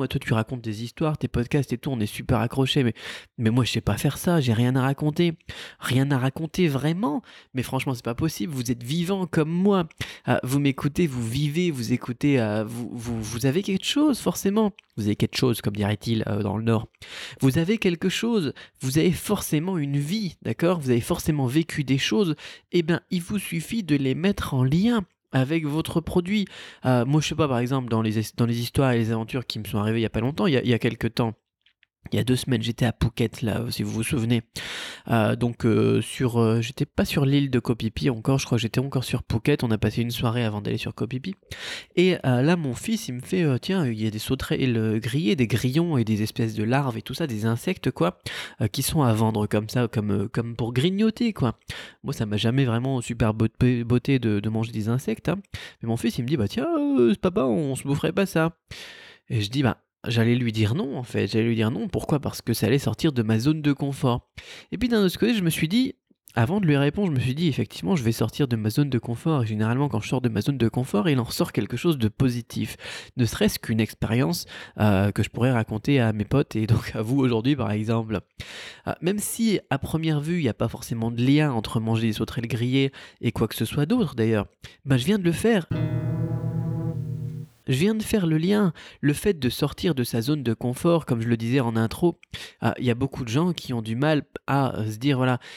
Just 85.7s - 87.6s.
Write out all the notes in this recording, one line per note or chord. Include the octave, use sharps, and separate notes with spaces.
D#1 B2 D#3 E3 D#4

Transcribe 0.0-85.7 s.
Moi, toi, tu racontes des histoires, tes podcasts et tout, on est super accrochés. Mais mais moi, je sais pas faire ça. J'ai rien à raconter. Rien à raconter vraiment. Mais franchement, c'est pas possible. Vous êtes vivant comme moi. Ah, vous m'écoutez, vous vivez, vous écoutez, euh, vous, avez quelque chose forcément. Vous avez quelque chose, comme dirait-il euh, dans le Nord. Vous avez quelque chose, vous avez forcément une vie, d'accord? Vous avez forcément vécu des choses. Eh bien, il vous suffit de les mettre en lien avec votre produit. Euh, moi, je sais pas, par exemple, dans les, dans les histoires et les aventures qui me sont arrivées il y a pas longtemps, il y a, il y a quelques temps, il y a deux semaines, j'étais à Phuket, là, si vous vous souvenez. Euh, donc, euh, sur, euh, j'étais pas sur l'île de Kopipi encore, je crois j'étais encore sur Phuket. On a passé une soirée avant d'aller sur Kopipi. Et là, mon fils, il me fait, tiens, il y a des sauterelles grillées, des grillons et des espèces de larves et tout ça, des insectes, quoi, qui sont à vendre comme ça, comme, comme pour grignoter, quoi. Moi, ça m'a jamais vraiment super beauté de, de manger des insectes. Hein. Mais mon fils, il me dit, bah tiens, papa, on se boufferait pas ça. Et je dis, bah J'allais lui dire non, en fait. J'allais lui dire non. Pourquoi? Parce que ça allait sortir de ma zone de confort. Et puis d'un autre côté, je me suis dit, avant de lui répondre, je me suis dit effectivement, je vais sortir de ma zone de confort. Généralement, quand je sors de ma zone de confort, il en ressort quelque chose de positif. Ne serait-ce qu'une expérience euh, que je pourrais raconter à mes potes et donc à vous aujourd'hui, par exemple. Euh, même si à première vue, il n'y a pas forcément de lien entre manger des sauterelles grillées et quoi que ce soit d'autre, d'ailleurs, ben je viens de le faire.